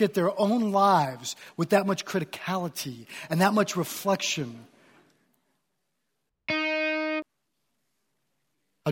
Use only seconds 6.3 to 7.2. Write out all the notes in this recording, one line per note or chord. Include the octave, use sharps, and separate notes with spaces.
D#4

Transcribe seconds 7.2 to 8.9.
how